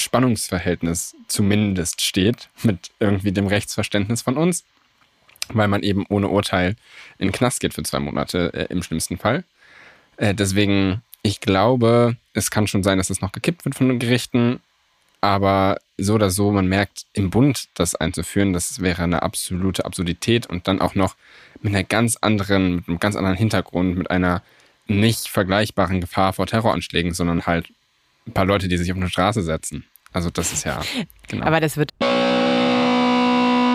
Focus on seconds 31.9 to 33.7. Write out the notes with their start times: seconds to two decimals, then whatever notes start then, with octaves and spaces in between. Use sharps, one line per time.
32.02 B3 C#5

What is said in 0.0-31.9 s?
Spannungsverhältnis zumindest steht mit irgendwie dem Rechtsverständnis von uns, weil man eben ohne Urteil in den Knast geht für zwei Monate äh, im schlimmsten Fall. Äh, deswegen, ich glaube, es kann schon sein, dass es noch gekippt wird von den Gerichten. Aber so oder so, man merkt, im Bund das einzuführen, das wäre eine absolute Absurdität und dann auch noch mit einer ganz anderen, mit einem ganz anderen Hintergrund, mit einer nicht vergleichbaren Gefahr vor Terroranschlägen, sondern halt ein paar Leute, die sich auf eine Straße setzen. Also das ist ja, genau. Aber das wird